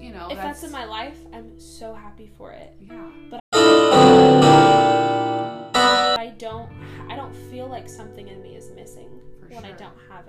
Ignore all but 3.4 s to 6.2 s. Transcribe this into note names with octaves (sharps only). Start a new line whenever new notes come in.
D4 E4 F4 A4 D#5 F5
D3 F3 F#3 B3 C4
A#2 A#3 D4 E4 G4
B3 B4 D5 E5 A#5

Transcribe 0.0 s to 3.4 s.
you know. if that's that's in my life, I'm so happy for it. yeah, But